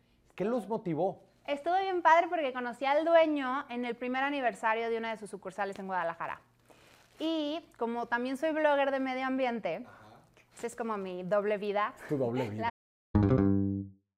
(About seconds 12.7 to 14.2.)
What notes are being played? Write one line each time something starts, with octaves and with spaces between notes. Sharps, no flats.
G#2
G2
C3
G2